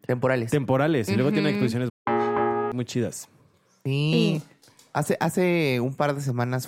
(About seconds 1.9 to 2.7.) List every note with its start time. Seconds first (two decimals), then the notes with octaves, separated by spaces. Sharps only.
2.07 A#2 G#4
2.37 A#2